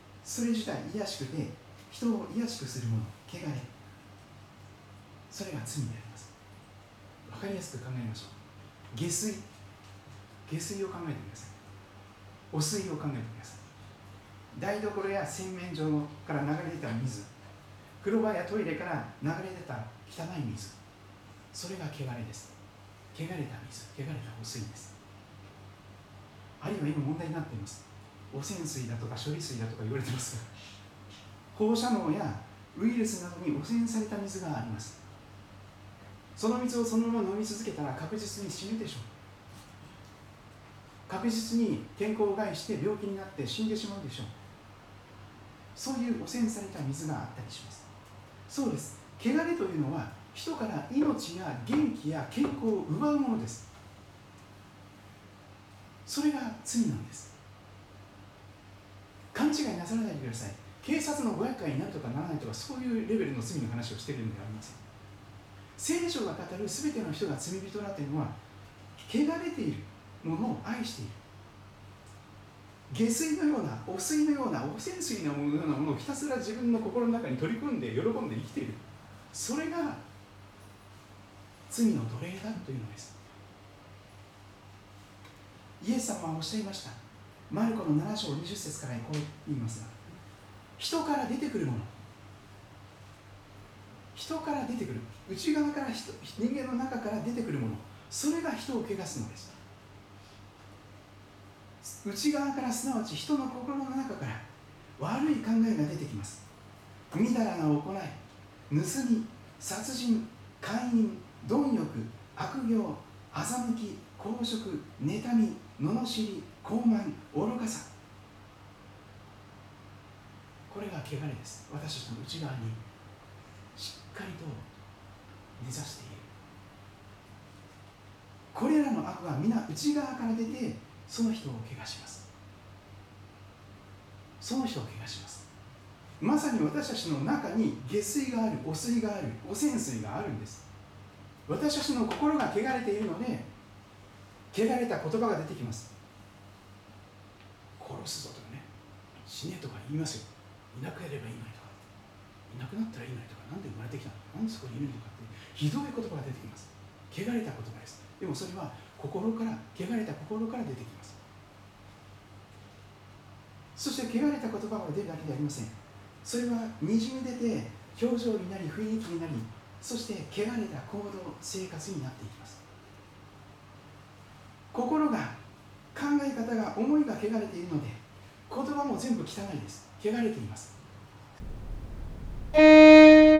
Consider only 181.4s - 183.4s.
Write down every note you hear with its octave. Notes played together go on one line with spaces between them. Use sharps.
D#4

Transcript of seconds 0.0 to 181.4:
それ自体癒しくて人を癒しくするもの汚れ。それが罪であります。分かりやすく考えましょう。下水。下水を考えてください。汚水を考えてください。台所や洗面所から流れ出た水。風呂場やトイレから流れ出た汚い水。それが汚れです。汚れた水。汚れた汚水です。あるいは今問題になっています。汚染水だとか処理水だとか言われてます。が放射能やウイルスなどに汚染された水があります。その水をそのまま飲み続けたら確実に死ぬでしょう。確実に健康を害して病気になって死んでしまうでしょう。そういう汚染された水があったりします。そうです。汚れというのは人から命や元気や健康を奪うものです。それが罪なんです。勘違いなさらないでください。警察のご厄介になるとかならないとかそういうレベルの罪の話をしているのではありません聖書が語る全ての人が罪人だというのは汚れているものを愛している。下水のような汚水のような汚染水のようなものをひたすら自分の心の中に取り組んで喜んで生きている。それが罪の奴隷だというのです。イエス様はおっしゃいました。マルコの7章20節からこう言いますが 人から出てくるもの。人から出てくる。内側から人人間の中から出てくるもの。それが人を汚すのです。内側からすなわち人の心の中から悪い考えが出てきます。みだらな行い。盗み殺人姦淫貪欲悪行欺き公職妬み罵り傲慢愚かさ。これが汚れです。私たちの内側にしっかりと根ざしている。これらの悪は皆内側から出てその人を怪我します。その人を怪我します。まさに私たちの中に下水がある汚水がある汚染水があるんです。私たちの心が汚れているので汚れた言葉が出てきます。殺すぞとかね死ねとか言いますよいなくやればいいとかいなくなったらいいのにとかなんで生まれてきたの？なんでそこにいるのかってひどい言葉が出てきます。汚れた言葉です。でもそれは心から汚れた心から出てきます。そして汚れた言葉が出るだけではありません。それはにじみ出て表情になり雰囲気になりそして汚れた行動生活になっていきます。心が考え方が思いが汚れているので言葉も全部汚いです。汚れています。